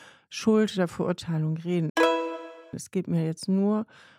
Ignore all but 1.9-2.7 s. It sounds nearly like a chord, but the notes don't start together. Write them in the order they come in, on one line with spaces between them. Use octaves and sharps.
E4 B4 E5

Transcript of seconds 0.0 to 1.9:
Schuld oder Verurteilung reden.